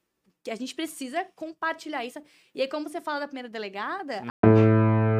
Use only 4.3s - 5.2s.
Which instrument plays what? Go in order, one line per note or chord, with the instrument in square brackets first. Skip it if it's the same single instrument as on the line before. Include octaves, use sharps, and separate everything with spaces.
[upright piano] A2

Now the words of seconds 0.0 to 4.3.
que a gente precisa compartilhar isso. E aí, como você fala da primeira delegada, uhum.